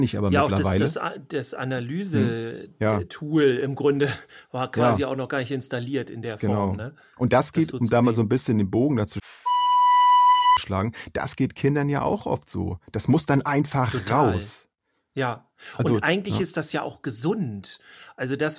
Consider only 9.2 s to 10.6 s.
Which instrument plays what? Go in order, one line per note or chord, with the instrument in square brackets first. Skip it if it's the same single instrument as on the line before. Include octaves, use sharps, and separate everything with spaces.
[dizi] B5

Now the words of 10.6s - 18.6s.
schlagen, das geht Kindern ja auch oft so. Das muss dann einfach Total. raus. Ja, also, und eigentlich ja. ist das ja auch gesund. Also das,